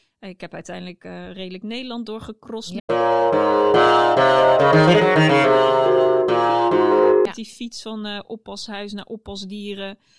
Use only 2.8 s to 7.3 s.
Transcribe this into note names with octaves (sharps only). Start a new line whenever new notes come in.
A#2 A#4 C#5
A#4 C#5
A#4 C#5
A#4 C#5
G#2
A#2 D#5 F#5
C3 C#5 F5
C5 D#5
C#3 A#4 C#5
D#3
F3
G#3
F#3
D#3
C#3
C3
F#4 A#4
A#2 G#4
F4
G#2 F#4
G#4
G#4 C5
F#4 A#4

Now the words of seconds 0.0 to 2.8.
Ik heb uiteindelijk eh, redelijk Nederland doorgecrossed Ja.